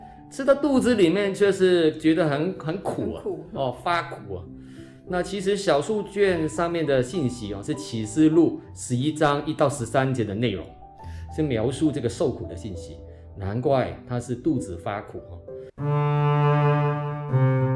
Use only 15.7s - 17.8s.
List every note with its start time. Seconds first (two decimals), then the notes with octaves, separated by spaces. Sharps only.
15.81 D3
17.30 C3